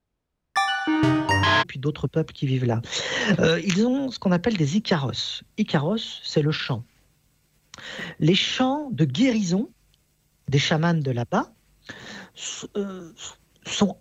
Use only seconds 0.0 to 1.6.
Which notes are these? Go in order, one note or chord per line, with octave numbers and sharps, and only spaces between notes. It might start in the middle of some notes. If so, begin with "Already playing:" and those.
G5 D6 A6
F#6
D#4
C3
G2 A#5 A#6
C3 A3 G#6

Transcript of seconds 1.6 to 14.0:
puis d'autres peuples qui vivent là. ils ont ce qu'on appelle des Icaros. Icaros, c'est le chant. Les chants de guérison des chamans de là-bas sont